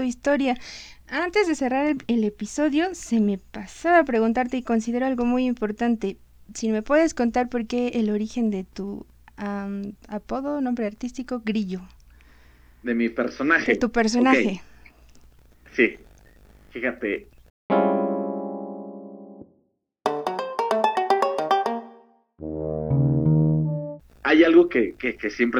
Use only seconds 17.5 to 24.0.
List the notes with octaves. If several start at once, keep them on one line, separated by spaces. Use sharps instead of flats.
G3 G#3 C4 C#4 E4 F4
D3
F#3
C5
A#4
A3
A5
F#4
G4
C#5
D#3
G4
A#3
D#2
C#3
D#3
D4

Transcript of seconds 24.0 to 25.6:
hay algo que, que, siempre